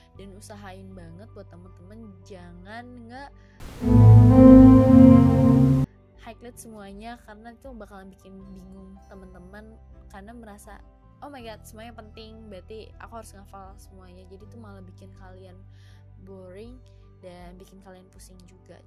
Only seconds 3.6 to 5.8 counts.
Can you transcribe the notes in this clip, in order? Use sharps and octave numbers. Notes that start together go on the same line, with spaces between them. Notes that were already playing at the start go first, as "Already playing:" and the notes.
A#1 A2 A3 B3
G#1 G#2 A#3 C4
F#1 F#2 C#3 A#3 C4
D2 C#3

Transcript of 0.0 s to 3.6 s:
Dan usahain banget buat temen-temen jangan nge